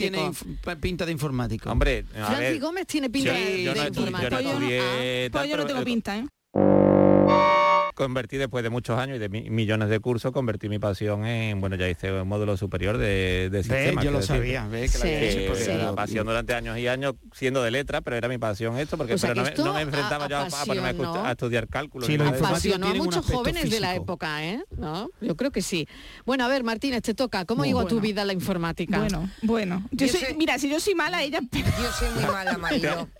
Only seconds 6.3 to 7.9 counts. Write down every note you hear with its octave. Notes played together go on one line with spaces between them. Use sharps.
G1
D5 A#5 C#6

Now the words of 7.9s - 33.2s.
Convertí después de muchos años y de mi- millones de cursos, convertí mi pasión en, bueno, ya hice un módulo superior de, de Ve, sistemas. yo lo decir. sabía, ve, que la Sí, Que sí. la pasión durante años y años siendo de letra, pero era mi pasión esto, porque O sea, pero no, que me, esto no me enfrentaba a- yo a, a ponerme a, estudiar cálculo. Sí, informático Apasionó a muchos jóvenes de la época, ¿eh? ¿No? Yo creo que sí. Bueno, a ver, Martínez, te toca. ¿Cómo llegó a tu bueno. vida la informática? Bueno, bueno. Yo Yo soy- sé- mira, si yo soy mala, ella Yo soy muy mala, Marilo.